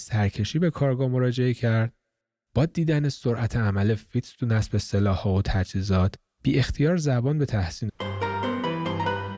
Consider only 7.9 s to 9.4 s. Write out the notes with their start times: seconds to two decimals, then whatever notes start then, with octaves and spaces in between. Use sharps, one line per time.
8.00 G2 C5 C6
8.21 G3 A#4 A#5
8.43 B3 C5 C6
8.64 E3 B4 B5
8.85 G2 C5 C6
9.00 A#5
9.06 G3 B4 B5